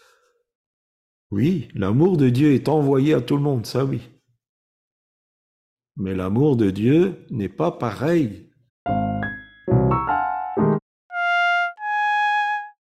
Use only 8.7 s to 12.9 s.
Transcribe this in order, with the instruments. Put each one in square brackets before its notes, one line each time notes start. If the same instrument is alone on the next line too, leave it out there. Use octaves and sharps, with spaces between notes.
[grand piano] G#1 F5
G#6
C2 E3 F#3
A#5 C#6 E6
F5 F#5 G#5 A5 C6 F6
D#3 G#3 A3 D#4 G4
[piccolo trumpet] F5
G#5